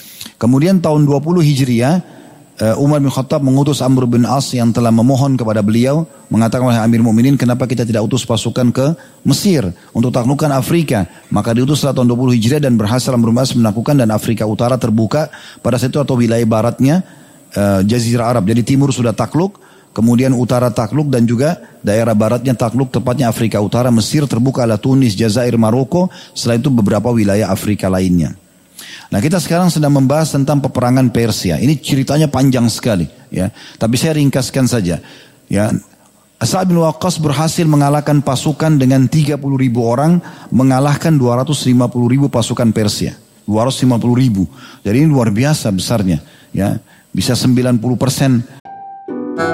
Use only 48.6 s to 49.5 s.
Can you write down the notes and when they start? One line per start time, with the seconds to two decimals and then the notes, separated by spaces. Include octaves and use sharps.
48.65 G5
49.08 B3 D4 F#4
49.38 G2 E3 F4 F#5